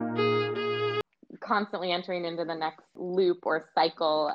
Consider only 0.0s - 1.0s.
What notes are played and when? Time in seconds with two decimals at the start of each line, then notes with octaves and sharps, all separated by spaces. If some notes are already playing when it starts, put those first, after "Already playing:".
Already playing: A#2 A#3 D#4
0.17 G#4
0.56 G#4